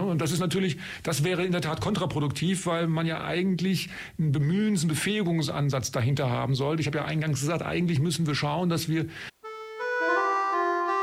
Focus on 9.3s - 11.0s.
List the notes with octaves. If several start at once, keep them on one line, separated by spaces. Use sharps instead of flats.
A4
B4
E4
F4
G4
F4
G4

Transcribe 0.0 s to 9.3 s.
Und das ist natürlich, das wäre in der Tat kontraproduktiv, weil man ja eigentlich einen Bemühens-, einen Befähigungsansatz dahinter haben sollte. Ich habe ja eingangs gesagt, eigentlich müssen wir schauen, dass wir